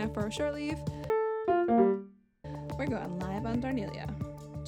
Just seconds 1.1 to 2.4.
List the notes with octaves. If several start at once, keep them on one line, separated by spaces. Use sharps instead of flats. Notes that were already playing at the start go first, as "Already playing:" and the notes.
Already playing: A4
F4
A#3
G3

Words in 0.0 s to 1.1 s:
up for a shore leave,